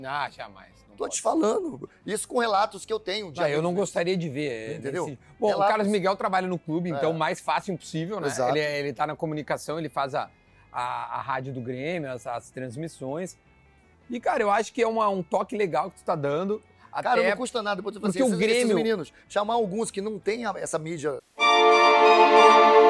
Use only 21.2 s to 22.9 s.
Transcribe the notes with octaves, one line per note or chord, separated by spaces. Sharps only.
A3 D4 F4 A4 A#5 D6
A#5 D6
C6 D#6
A#5 D6